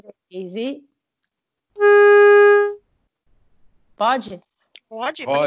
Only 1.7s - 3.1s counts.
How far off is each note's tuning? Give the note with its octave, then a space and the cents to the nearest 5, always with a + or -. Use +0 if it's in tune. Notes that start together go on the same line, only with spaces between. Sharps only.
G#4 -20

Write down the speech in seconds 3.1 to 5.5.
Pode? Pode, pode, pode.